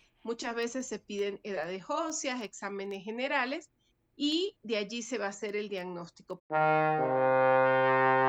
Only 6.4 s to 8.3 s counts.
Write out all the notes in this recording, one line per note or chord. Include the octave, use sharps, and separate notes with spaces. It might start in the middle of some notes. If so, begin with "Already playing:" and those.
D#3
C3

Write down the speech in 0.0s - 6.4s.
Muchas veces se piden edades óseas, exámenes generales y de allí se va a hacer el diagnóstico.